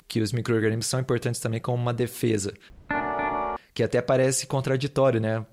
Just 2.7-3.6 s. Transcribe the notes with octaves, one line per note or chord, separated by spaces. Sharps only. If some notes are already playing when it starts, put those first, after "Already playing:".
A3 C#4 D4 F#4 A#4 D5
D4